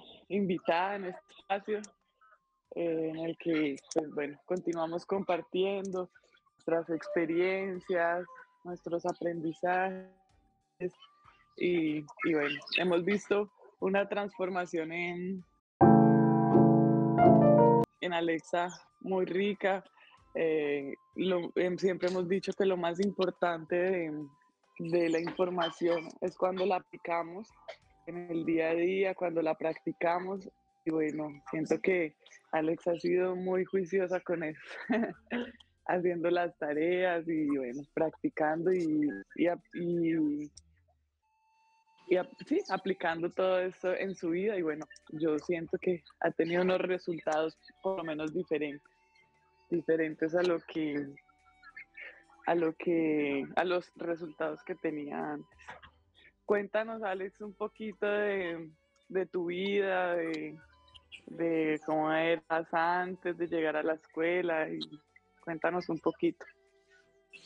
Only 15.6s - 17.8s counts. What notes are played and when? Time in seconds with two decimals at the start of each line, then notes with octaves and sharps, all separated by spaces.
15.81 C#3 E3 A3 G5
16.51 C#3 E3 A3
17.18 F5
17.22 C#3 E3 A3 E5
17.41 D5
17.58 A#4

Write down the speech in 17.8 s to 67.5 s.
en Alexa muy rica. Eh, siempre hemos dicho que lo más importante de, de la información es cuando la aplicamos en el día a día, cuando la practicamos. Y bueno, siento que Alex ha sido muy juiciosa con eso, haciendo las tareas y bueno, practicando y, y, y, sí, aplicando todo eso en su vida. Y bueno, yo siento que ha tenido unos resultados por lo menos diferentes, diferentes a lo que a lo que a los resultados que tenía antes. Cuéntanos, Alex, un poquito de, tu vida, de, cómo eras antes de llegar a la escuela y cuéntanos un poquito.